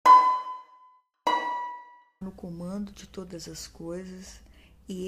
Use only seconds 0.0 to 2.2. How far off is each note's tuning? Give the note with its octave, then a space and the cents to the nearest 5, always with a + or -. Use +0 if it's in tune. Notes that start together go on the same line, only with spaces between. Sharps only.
B5 +35
B5 -20